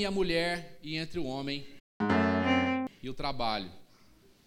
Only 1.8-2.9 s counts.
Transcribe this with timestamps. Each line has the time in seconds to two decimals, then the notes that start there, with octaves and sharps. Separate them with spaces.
2.00 G#2
2.10 F#2 A3
2.44 C4